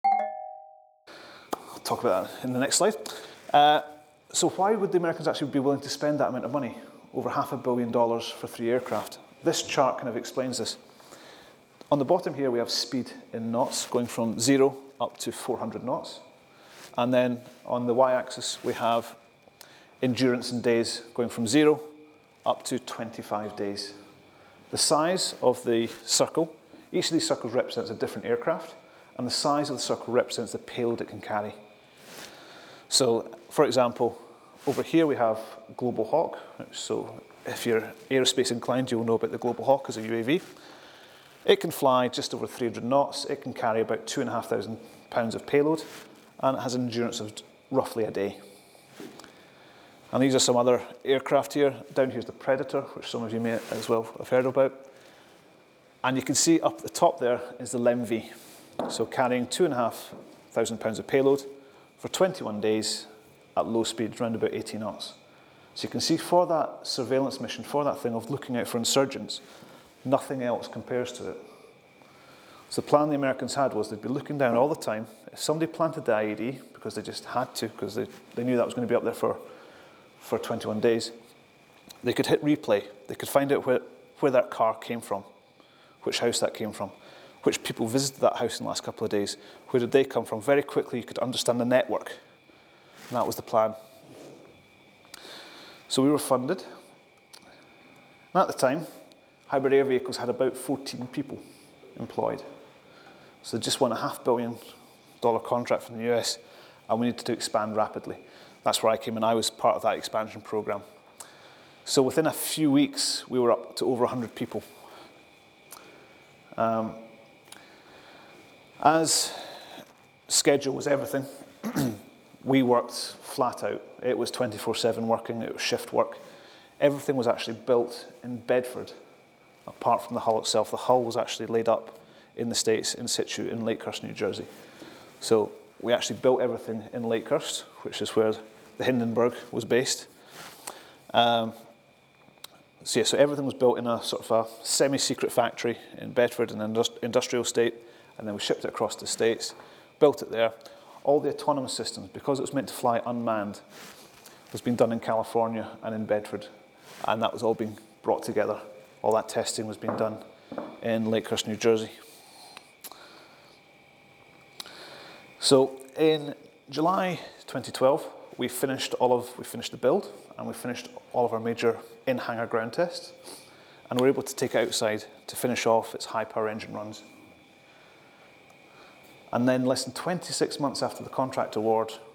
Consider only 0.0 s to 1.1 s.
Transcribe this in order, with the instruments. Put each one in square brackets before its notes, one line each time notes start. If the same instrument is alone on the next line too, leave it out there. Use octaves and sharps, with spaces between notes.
[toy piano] G5
F#5
D#5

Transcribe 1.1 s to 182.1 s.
I'll talk about that in the next slide. Uh, so why would the Americans actually be willing to spend that amount of money, over half a billion dollars for three aircraft? This chart kind of explains this. On the bottom here, we have speed in knots, going from zero up to 400 knots. And then on the y-axis, we have endurance in days, going from zero up to 25 days. The size of the circle, each of these circles represents a different aircraft, and the size of the circle represents the payload it can carry. So, for example, over here we have Global Hawk. So, if you're aerospace inclined, you'll know about the Global Hawk as a UAV. It can fly just over 300 knots. It can carry about 2,500 pounds of payload, and it has an endurance of roughly a day. And these are some other aircraft here. Down here's the Predator, which some of you may as well have heard about. And you can see up the top there is the LEMV. So carrying 2,500 pounds of payload for 21 days at low speed, around about 80 knots. So you can see for that surveillance mission, for that thing of looking out for insurgents, Nothing else compares to it. So the plan the Americans had was they'd be looking down all the time. If somebody planted the IED, because they just had to, because they, they knew that was going to be up there for, for 21 days, they could hit replay. They could find out where, where that car came from, which house that came from, which people visited that house in the last couple of days, where did they come from. Very quickly, you could understand the network. And that was the plan. So we were funded. And at the time, Hybrid Air Vehicles had about 14 people employed. So they just won a half billion dollar contract from the US, and we needed to expand rapidly. That's where I came in. I was part of that expansion program. So within a few weeks, we were up to over 100 people. Um, as schedule was everything, we worked flat out. It was 24 7 working, it was shift work. Everything was actually built in Bedford apart from the hull itself. The hull was actually laid up in the States in situ in Lakehurst, New Jersey. So we actually built everything in Lakehurst, which is where the Hindenburg was based. Um, so yeah, so everything was built in a sort of a semi-secret factory in Bedford, an indust- industrial state, and then we shipped it across the States, built it there. All the autonomous systems, because it was meant to fly unmanned, was being done in California and in Bedford, and that was all being brought together all that testing was being done in Lakehurst, New Jersey. So in July 2012, we finished all of we finished the build and we finished all of our major in-hangar ground tests, and we're able to take it outside to finish off its high-power engine runs. And then, less than 26 months after the contract award,